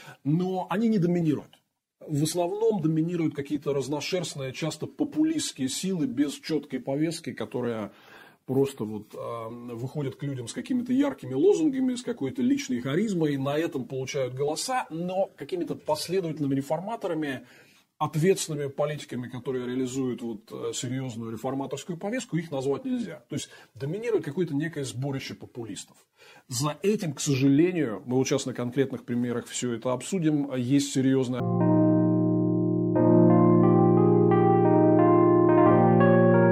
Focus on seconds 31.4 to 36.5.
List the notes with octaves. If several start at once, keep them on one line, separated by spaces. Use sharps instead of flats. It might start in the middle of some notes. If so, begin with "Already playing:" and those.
Already playing: A#2 F3 F4 G4
D#4
A#2 F3 D#4
F4
G4
G#4
G4
D#4
F4
D#4
F4
A#2 F3 G4
C#5
A#4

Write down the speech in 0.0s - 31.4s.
но они не доминируют в основном доминируют какие-то разношерстные, часто популистские силы без четкой повестки, которая просто вот э, выходят к людям с какими-то яркими лозунгами, с какой-то личной харизмой, и на этом получают голоса, но какими-то последовательными реформаторами ответственными политиками, которые реализуют вот э, серьезную реформаторскую повестку, их назвать нельзя. То есть доминирует какое-то некое сборище популистов. За этим, к сожалению, мы вот сейчас на конкретных примерах все это обсудим, есть серьезные